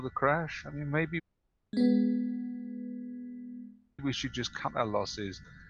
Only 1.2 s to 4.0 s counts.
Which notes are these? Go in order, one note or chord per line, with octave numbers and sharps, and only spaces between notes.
G#3 B3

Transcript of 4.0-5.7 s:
we should just cut our losses,